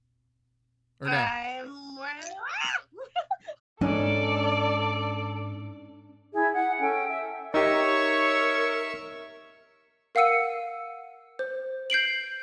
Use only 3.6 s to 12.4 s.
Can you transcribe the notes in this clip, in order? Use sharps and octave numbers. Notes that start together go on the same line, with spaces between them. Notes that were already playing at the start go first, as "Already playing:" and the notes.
G#2 C#4 D4 A4 D5
E4 G#4 E5
F#5
C#4 A4 G5 G#5
E5
D#4 G4 A#4 C#5 E5 C#6 E6
A#4 F5 F#5 E6 C#7 D#7
C5
G6 C7 D7 F#7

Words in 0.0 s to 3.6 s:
Or no? I'm wearing.